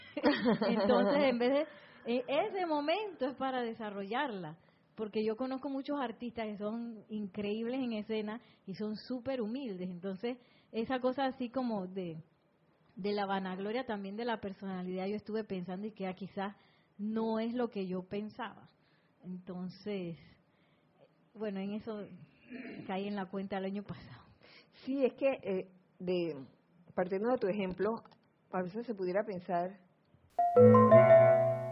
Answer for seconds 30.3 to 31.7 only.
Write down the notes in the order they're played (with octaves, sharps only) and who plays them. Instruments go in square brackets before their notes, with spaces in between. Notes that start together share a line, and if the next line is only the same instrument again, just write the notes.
[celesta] F5
[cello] A2 [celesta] B4
[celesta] C6
[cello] B2 [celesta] E5
[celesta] E5